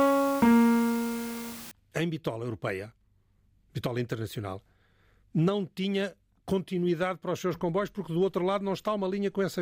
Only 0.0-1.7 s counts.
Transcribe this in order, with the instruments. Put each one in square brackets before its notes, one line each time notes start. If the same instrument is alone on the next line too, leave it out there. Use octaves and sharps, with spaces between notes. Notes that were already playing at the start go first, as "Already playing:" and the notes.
Already playing: [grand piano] C#4
A#3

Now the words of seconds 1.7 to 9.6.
em bitola europeia, bitola internacional, não tinha continuidade para os seus comboios porque do outro lado não está uma linha com essa